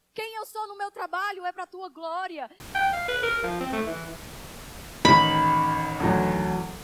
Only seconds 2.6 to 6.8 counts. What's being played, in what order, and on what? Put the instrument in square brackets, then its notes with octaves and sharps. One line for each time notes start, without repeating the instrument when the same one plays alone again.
[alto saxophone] G5
F5
B4
A#4
F3
C4
A3
E3
[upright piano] A1 D#3 D#4 [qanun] B5
[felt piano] D2 E3 F#3